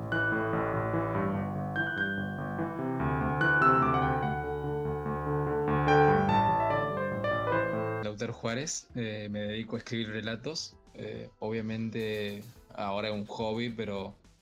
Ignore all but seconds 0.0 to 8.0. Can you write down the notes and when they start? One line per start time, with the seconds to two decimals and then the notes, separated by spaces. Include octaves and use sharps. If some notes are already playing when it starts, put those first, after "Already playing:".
Already playing: A1
0.12 E3 F#6
0.32 A2
0.53 A1
0.73 A1
0.93 E3
1.15 G2
1.34 G1
1.55 G1
1.76 E3 G6
1.87 F#6
1.96 G2 G6
2.17 G1
2.38 G1
2.58 E3
2.79 C3
3.00 D2
3.21 D2
3.41 E3 F#6
3.61 C3 E6
3.81 D2 D6
3.94 F#5
4.02 D2 G5
4.23 D2 F#5
4.44 D3
4.64 D3
4.85 D2
5.06 D2
5.26 D3
5.47 D3
5.67 D2
5.87 D3 G5
6.08 G2
6.28 A1 A5
6.49 A1
6.60 E5
6.70 D3 D5
6.90 G2
6.97 C5
7.11 A1
7.24 D5
7.31 A1
7.47 B4
7.52 E3 C5
7.73 A2